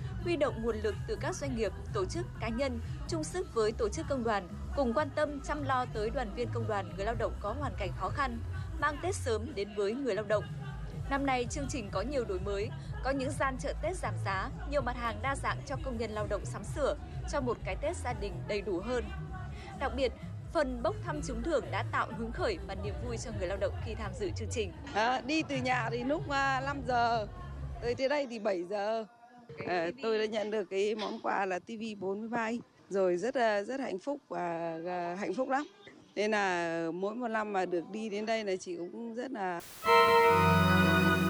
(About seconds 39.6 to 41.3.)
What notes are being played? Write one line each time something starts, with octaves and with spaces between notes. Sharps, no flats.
A#4 E5 C6 E6
F#2 E3 F#3 D#6 F#6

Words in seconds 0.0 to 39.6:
huy động nguồn lực từ các doanh nghiệp, tổ chức cá nhân chung sức với tổ chức công đoàn cùng quan tâm chăm lo tới đoàn viên công đoàn người lao động có hoàn cảnh khó khăn, mang Tết sớm đến với người lao động. Năm nay chương trình có nhiều đổi mới, có những gian chợ Tết giảm giá, nhiều mặt hàng đa dạng cho công nhân lao động sắm sửa cho một cái Tết gia đình đầy đủ hơn. Đặc biệt, phần bốc thăm trúng thưởng đã tạo hứng khởi và niềm vui cho người lao động khi tham dự chương trình. À, đi từ nhà thì lúc 5 giờ, tới tới đây thì 7 giờ. À, tôi đã nhận được cái món quà là TV 43 rồi rất là rất hạnh phúc và hạnh phúc lắm. Nên là mỗi một năm mà được đi đến đây là chị cũng rất là